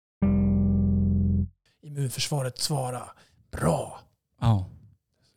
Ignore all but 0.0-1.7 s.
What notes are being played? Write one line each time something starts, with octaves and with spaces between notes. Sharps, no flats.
F1 G3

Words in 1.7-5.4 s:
immunförsvaret svara, bra. Ja.